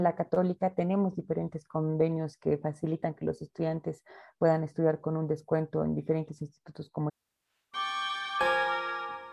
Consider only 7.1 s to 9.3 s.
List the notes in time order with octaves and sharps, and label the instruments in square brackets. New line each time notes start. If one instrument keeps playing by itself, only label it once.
[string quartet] G5 C#6 A6 [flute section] D6
[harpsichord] F3 [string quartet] A#4 [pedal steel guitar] G#5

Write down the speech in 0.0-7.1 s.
la católica tenemos diferentes convenios que facilitan que los estudiantes puedan estudiar con un descuento en diferentes institutos como